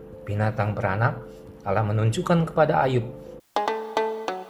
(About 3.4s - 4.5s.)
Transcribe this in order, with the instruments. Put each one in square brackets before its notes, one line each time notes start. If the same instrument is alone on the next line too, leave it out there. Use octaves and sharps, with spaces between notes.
[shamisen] G#3
A3
A3
F#3